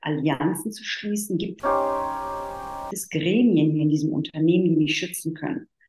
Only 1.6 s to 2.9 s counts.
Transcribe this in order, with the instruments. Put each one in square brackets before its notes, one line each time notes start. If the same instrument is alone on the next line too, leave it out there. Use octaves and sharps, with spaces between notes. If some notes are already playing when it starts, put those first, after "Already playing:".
[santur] C#4 D#4 G4 C5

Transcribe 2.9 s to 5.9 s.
es Gremien hier in diesem Unternehmen, die mich schützen können?